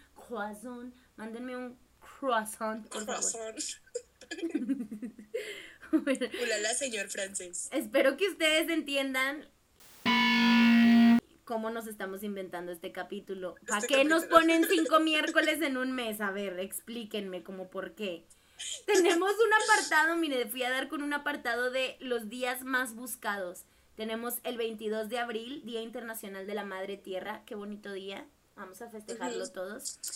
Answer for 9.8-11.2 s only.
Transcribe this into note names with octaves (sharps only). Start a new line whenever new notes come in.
A#3 B5